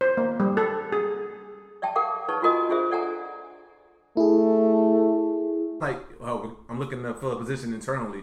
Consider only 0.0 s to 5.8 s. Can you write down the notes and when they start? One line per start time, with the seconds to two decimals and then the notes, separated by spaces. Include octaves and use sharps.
0.01 C5
0.17 A#3
0.40 G3
0.57 A4
0.92 G#4
1.82 D5 E5 G5 A5
1.96 G4 A#4 F5 F#5 D6
2.28 D#4 G#4 B4 C#5 A5 C#6
2.42 F4 F#4 A#4 D#5 G#5
2.69 D4 F4 G#4 C5 E5
2.91 A4 D5 F#5 G#5 A#5
4.17 A3 E4 G#4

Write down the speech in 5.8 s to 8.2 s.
Like, oh, I'm looking to fill a position internally.